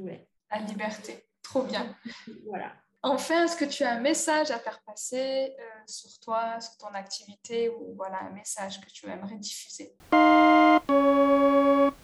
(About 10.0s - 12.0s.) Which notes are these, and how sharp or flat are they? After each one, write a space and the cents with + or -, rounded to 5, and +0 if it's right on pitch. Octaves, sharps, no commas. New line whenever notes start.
D#4 +0 F5 +15 C6 +0
C#4 +0 C#5 +25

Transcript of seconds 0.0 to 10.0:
voulais. La liberté, trop bien. voilà. Enfin, est-ce que tu as un message à faire passer euh, sur toi, sur ton activité ou voilà un message que tu aimerais diffuser?